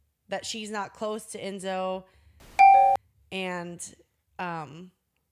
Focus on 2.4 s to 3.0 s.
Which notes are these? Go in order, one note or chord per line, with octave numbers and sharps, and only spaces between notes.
F#5 G5
C#5